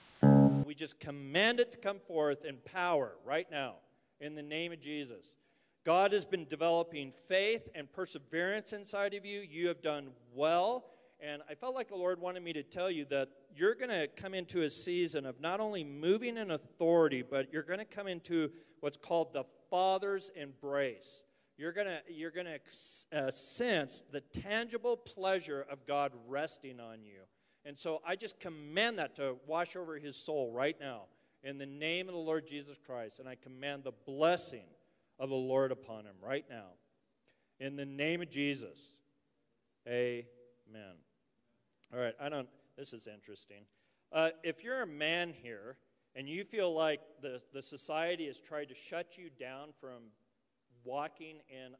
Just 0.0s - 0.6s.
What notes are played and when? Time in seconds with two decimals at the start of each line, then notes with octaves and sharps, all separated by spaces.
0.23 C#2